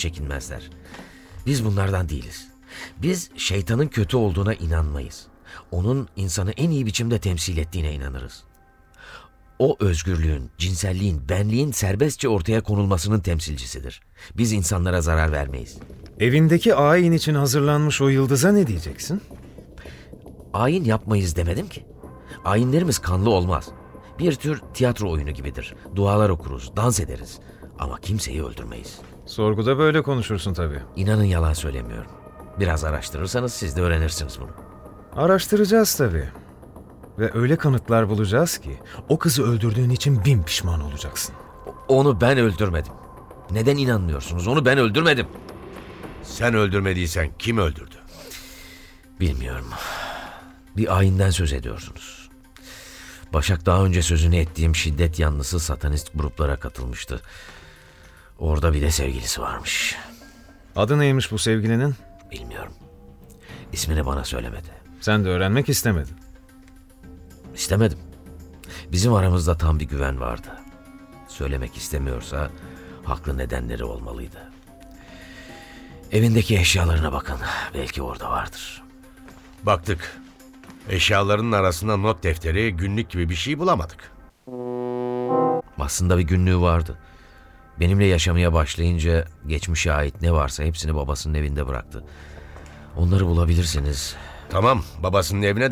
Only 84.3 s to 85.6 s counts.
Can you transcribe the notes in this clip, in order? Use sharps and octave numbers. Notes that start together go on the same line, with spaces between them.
B2
D#3 E3 B3 C4